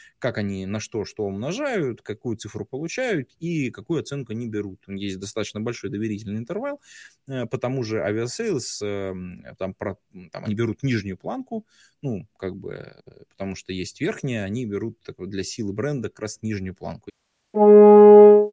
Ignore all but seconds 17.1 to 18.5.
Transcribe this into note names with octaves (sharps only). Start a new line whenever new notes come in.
G#3 G#4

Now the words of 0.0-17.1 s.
как они на что что умножают, какую цифру получают и какую оценку они берут. Есть достаточно большой доверительный интервал. Э, по тому же Aviasales, э, там, там они берут нижнюю планку, ну, как бы, потому что есть верхняя, они берут так, для силы бренда как раз нижнюю планку.